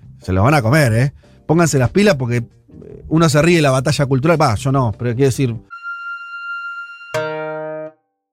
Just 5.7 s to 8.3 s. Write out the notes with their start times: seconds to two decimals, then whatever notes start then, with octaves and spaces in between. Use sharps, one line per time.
5.71 F6
7.14 D#3